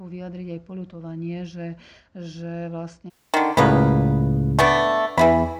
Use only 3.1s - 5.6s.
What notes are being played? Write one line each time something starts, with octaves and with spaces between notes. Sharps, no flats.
D3 D#3
C#2 A2 C#3 A#3 B3 B4
A3 B3 D4
E2 E3 E4 B5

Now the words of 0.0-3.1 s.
vyjadriť aj polutovanie, že, že vlastne